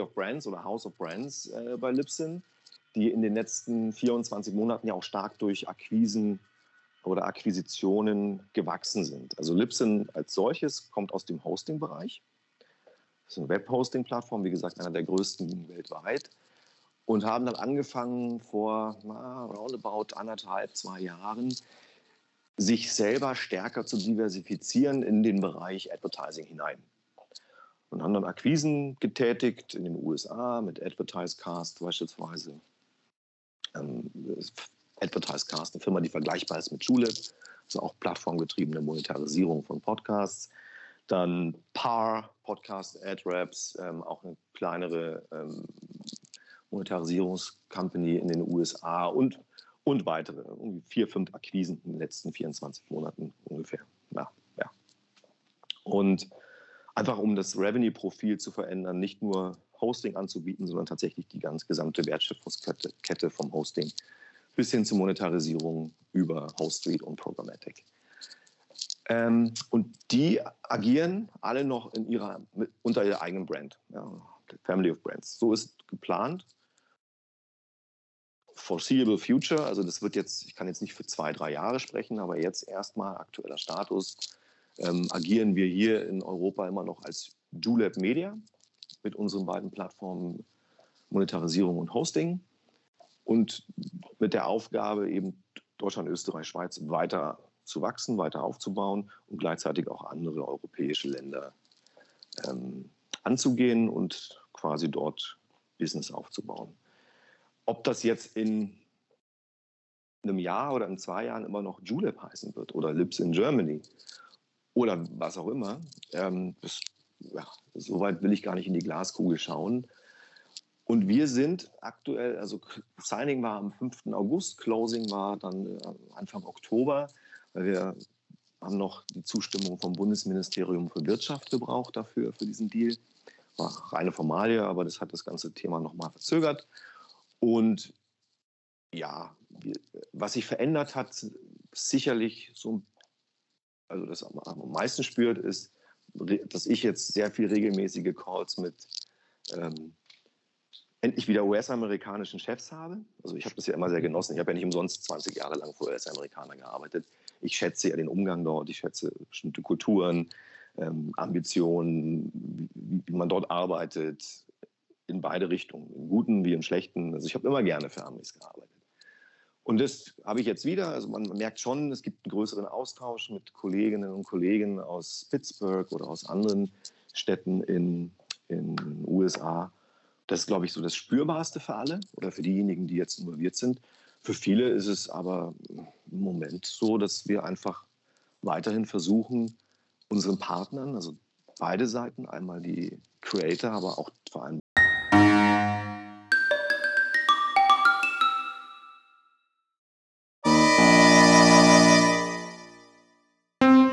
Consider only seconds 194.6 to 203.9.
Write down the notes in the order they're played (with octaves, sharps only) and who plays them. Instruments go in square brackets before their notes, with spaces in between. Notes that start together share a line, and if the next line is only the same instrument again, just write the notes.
[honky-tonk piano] A#6
G#2
[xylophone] G6
D5
G#6
G6
G6
A#6
D6
G5
D6
F6
E7
E6
[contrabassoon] D#2 [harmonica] D5 D#5 B5
[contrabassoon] A#1
[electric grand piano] C4